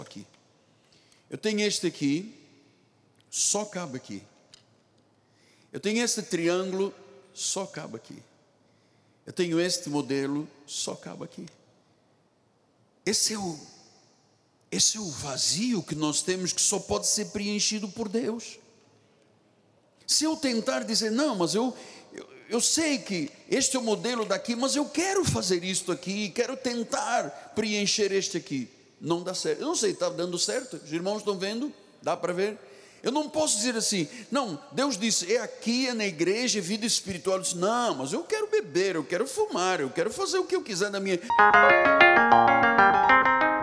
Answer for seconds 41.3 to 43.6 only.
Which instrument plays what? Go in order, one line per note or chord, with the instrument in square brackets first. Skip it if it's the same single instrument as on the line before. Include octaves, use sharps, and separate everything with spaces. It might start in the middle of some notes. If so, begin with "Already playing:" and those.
Already playing: [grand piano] A#5
[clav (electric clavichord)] G#3 [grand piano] G#5
[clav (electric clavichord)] G#3 [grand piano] F5
[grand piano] C#5
[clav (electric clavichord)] F4 [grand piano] D#5
[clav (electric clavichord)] C#4 [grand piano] D#5
[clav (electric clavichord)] F4 [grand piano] G5
[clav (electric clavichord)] A#3 [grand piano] G#5
[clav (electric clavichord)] A#2 [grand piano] G5
[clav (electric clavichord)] C#4 [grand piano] F5
[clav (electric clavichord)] A#3 [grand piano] F5
[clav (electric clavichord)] G3 [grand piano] G5
[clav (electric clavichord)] G3 [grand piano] G#5
[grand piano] A#5
[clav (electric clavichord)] C4 [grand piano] C6
[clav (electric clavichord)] C4 [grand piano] A#5
[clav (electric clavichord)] D#4 [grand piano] G#5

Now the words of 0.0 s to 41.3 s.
aqui. Eu tenho este aqui. Só cabe aqui. Eu tenho este triângulo. Só cabe aqui. Eu tenho este modelo, só cabe aqui. Esse é o esse é o vazio que nós temos que só pode ser preenchido por Deus. Se eu tentar dizer, não, mas eu, eu, sei que este é o modelo daqui, mas eu quero fazer isto aqui, quero tentar preencher este aqui, não dá certo. Eu não sei, está dando certo? Os irmãos estão vendo? Dá para ver? Eu não posso dizer assim, não, Deus disse, é aqui, é na igreja, é vida espiritual. Eu disse, não, mas eu quero beber, eu quero fumar, eu quero fazer o que eu quiser na minha.